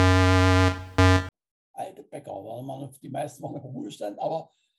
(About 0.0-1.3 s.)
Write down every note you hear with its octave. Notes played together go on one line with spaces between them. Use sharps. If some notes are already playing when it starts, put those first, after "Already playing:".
Already playing: F#2
F#2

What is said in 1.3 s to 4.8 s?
Alte Bäcker, waren die meisten waren im Ruhestand, aber